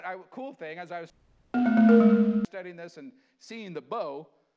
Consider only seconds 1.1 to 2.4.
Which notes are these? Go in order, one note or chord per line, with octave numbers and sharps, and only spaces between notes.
B3
A3
A3
A#4
G#3